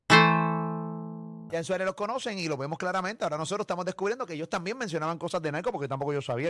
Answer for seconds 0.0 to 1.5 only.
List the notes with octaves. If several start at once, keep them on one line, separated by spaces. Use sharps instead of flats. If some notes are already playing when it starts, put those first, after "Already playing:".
E3 A3 C5